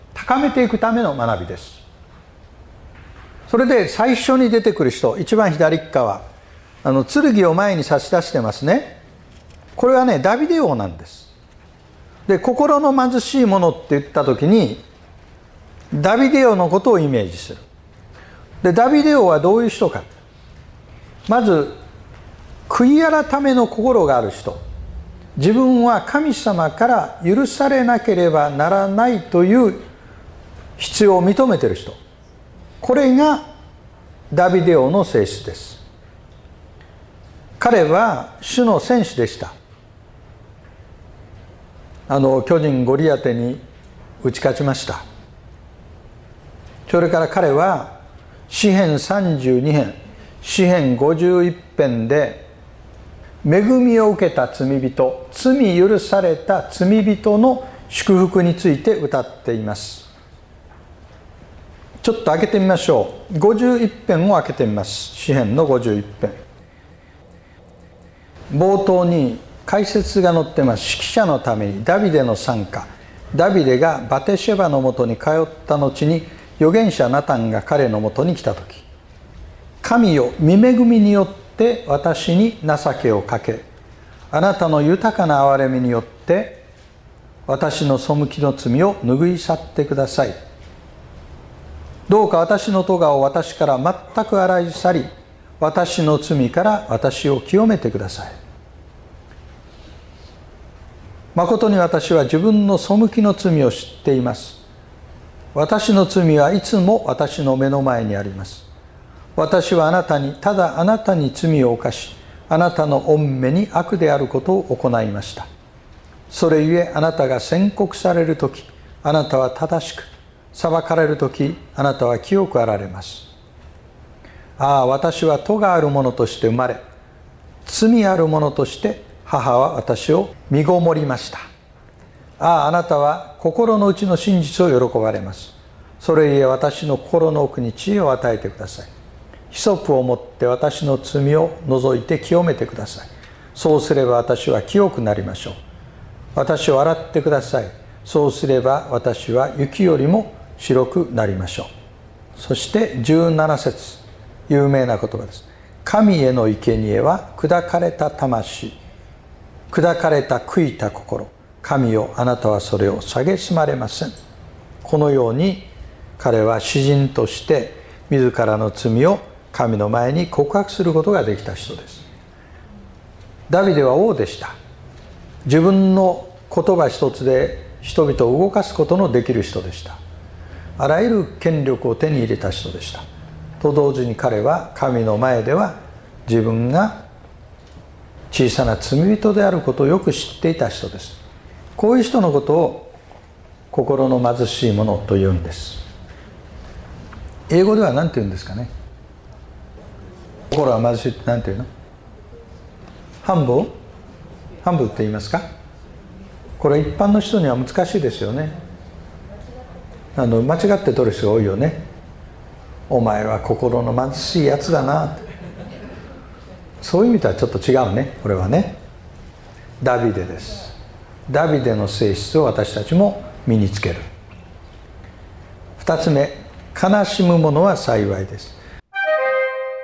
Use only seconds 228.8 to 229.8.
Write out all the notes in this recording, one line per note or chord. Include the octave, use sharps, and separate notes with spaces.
G5
D#5
C5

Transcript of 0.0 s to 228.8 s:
高めていくための学びです。それで最初に出てくる人一番左側あの剣を前に差し出してますね。これはねダビデ王なんです。で心の貧しいものって言った時にダビデ王のことをイメージする。でダビデ王はどういう人か。まず悔い改めの心がある人。自分は神様から許されなければならないという必要を認めてる人。これがダビデ王の性質です。彼は主の戦士でした。あの巨人ゴリアテに打ち勝ちました。それから彼は 詩編32編 詩編51編で 恵みを受けた罪人罪許された罪人の祝福について歌っています。ちょっと開けてみましょう。51編を開けてみます。詩編の51編。冒頭に解説が載ってます。指揮者のためにダビデの参加。ダビデがバテシェバのもとに通った後に預言者ナタンが彼のもとに来た時。神よ見恵みによって私に情けをかけ。あなたの豊かな憐れみによって私の背きの罪を拭い去ってください。どうか私の咎を私から全く洗い去り私の罪から私を清めてください。誠に私は自分の背きの罪を知っています。私の罪はいつも私の目の前にあります。私はあなたにただあなたに罪を犯しあなたの御目に悪であることを行いました。それゆえあなたが宣告される時あなたは正しく裁かれる時あなたは清くあられます。ああ私は戸がある者として生まれ罪ある者として母は私を身ごもりました。あああなたは心の内の真実を喜ばれます。それゆえ私の心の奥に知恵を与えてください。ヒソプを持って私の罪を除いて清めてください。そうすれば私は清くなりましょう。私を洗ってください。そうすれば私は雪よりも白くなりましょう。そして17節 有名な言葉です。神への生贄は砕かれた魂。砕かれた悔いた心。神よあなたはそれを蔑まれません。このように彼は詩人として自らの罪を神の前に告白することができた人です。ダビデは王でした。自分の言葉一つで人々を動かすことのできる人でした。あらゆる権力を手に入れた人でした。と同時に彼は神の前では自分が小さな罪人であることをよく知っていた人です。こういう人のことを心の貧しい者というんです。英語では何て言うんですかね？心は貧しいって何て言うの？半分半分って言いますか？これ一般の人には難しいですよね。あの間違って取る人が多いよね。お前は心の貧しいやつだな。そういう意味とはちょっと違うねこれはね。ダビデです。ダビデの性質を私たちも身につける。2つ目 悲しむ者は幸いです。